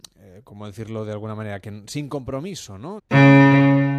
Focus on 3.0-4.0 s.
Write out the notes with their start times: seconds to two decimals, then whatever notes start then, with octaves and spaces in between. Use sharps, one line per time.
3.12 C#3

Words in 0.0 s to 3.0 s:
eh, como decirlo de alguna manera, que sin compromiso, ¿no?